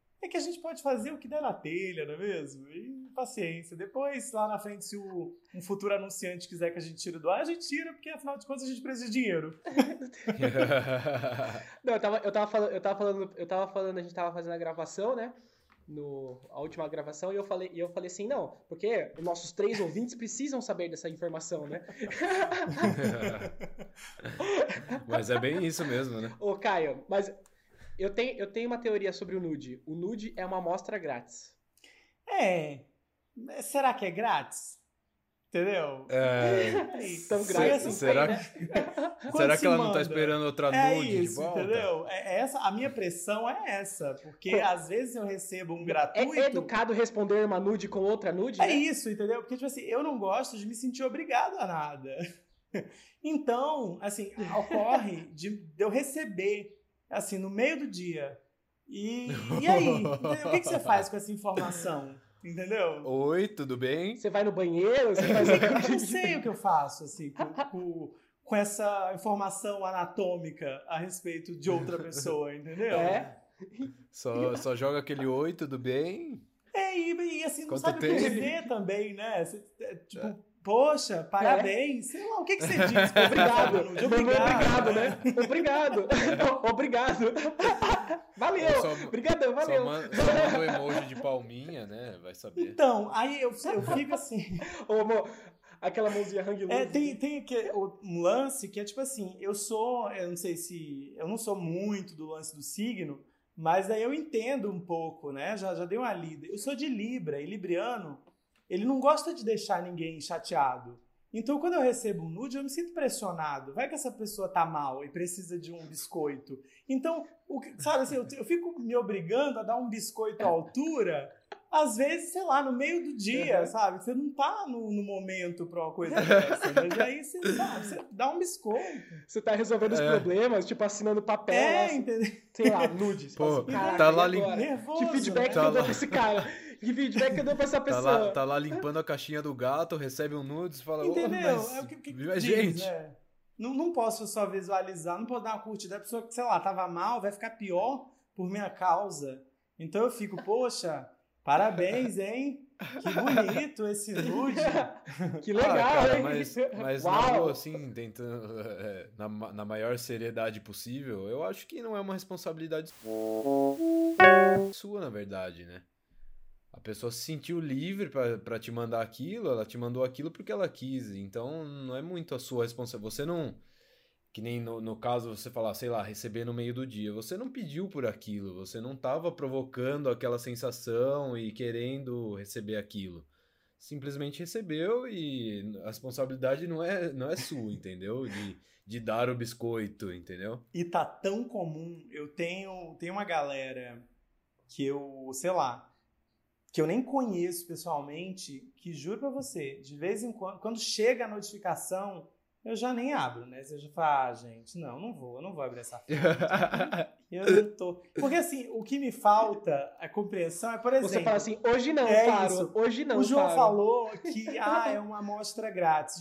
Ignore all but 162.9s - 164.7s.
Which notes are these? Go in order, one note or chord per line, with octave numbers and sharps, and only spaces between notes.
A2
C#3
E4
G3 F#4 C#5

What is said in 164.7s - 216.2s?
sua, na verdade, né? A pessoa se sentiu livre para te mandar aquilo, ela te mandou aquilo porque ela quis. Então não é muito a sua responsabilidade. Você não. Que nem no, no caso você falar, sei lá, receber no meio do dia. Você não pediu por aquilo, você não estava provocando aquela sensação e querendo receber aquilo simplesmente recebeu e a responsabilidade não é, não é sua, entendeu? De, de dar o biscoito, entendeu? E tá tão comum. Eu tenho, tenho uma galera que eu, sei lá, que eu nem conheço pessoalmente, que juro pra você, de vez em quando, quando chega a notificação, eu já nem abro, né? Você já fala, ah, gente, não, não vou, eu não vou abrir essa foto. eu não tô. Porque assim, o que me falta, a compreensão é, por exemplo. Você fala assim, hoje não, é paro. Isso. Hoje não. O João paro. falou que ah, é uma amostra grátis.